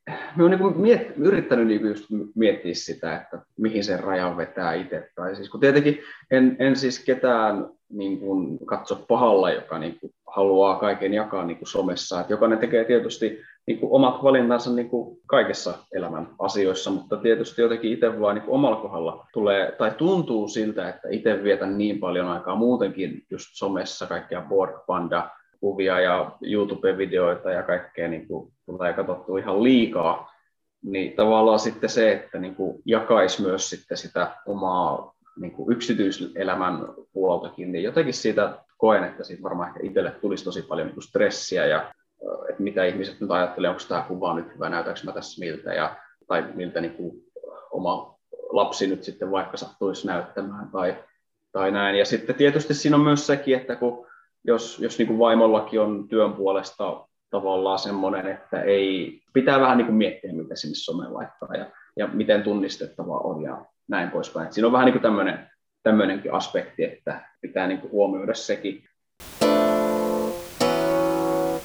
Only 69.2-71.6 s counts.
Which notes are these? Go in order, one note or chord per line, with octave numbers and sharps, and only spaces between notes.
F3 A3 D4 B4
E3 F#3 B3 C#4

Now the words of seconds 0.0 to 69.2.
Mä olen niin miet, yrittänyt niin just miettiä sitä, että mihin sen rajan vetää itse. Tai siis, kun tietenkin en, en siis ketään niin kuin katso pahalla, joka niin kuin haluaa kaiken jakaa niin kuin somessa. Että jokainen tekee tietysti niin kuin omat valintansa niin kuin kaikessa elämän asioissa, mutta tietysti jotenkin itse vaan niin kuin omalla kohdalla tulee, tai tuntuu siltä, että itse vietän niin paljon aikaa muutenkin just somessa, kaikkia board panda kuvia ja YouTube-videoita ja kaikkea niin kuin tulee katsottua ihan liikaa, niin tavallaan sitten se, että niin kuin jakaisi myös sitten sitä omaa niin kuin yksityiselämän puoltakin, niin jotenkin siitä koen, että siitä varmaan ehkä itselle tulisi tosi paljon niin kuin stressiä ja että mitä ihmiset nyt ajattelee, onko tämä kuva nyt hyvä, näytänkö mä tässä miltä, ja, tai miltä niin kuin oma lapsi nyt sitten vaikka sattuisi näyttämään tai, tai näin. Ja sitten tietysti siinä on myös sekin, että kun, jos, jos niin kuin vaimollakin on työn puolesta tavallaan semmoinen, että ei, pitää vähän niin kuin miettiä, mitä sinne someen laittaa ja, ja miten tunnistettavaa on ja näin poispäin. Siinä on vähän niin kuin tämmöinen, tämmöinenkin aspekti, että pitää niin kuin huomioida sekin